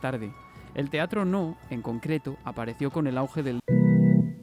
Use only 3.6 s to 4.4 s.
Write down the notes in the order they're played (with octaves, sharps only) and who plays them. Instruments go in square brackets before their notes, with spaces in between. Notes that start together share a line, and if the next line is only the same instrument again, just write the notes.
[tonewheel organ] C3 E3 G3 A#3 B4